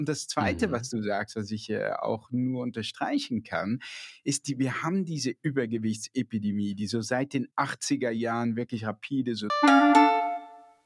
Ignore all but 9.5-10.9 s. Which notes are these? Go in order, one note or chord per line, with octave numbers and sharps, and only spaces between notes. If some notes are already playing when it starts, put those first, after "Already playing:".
Already playing: D5
D4
C#4 F5
D4
D4 A4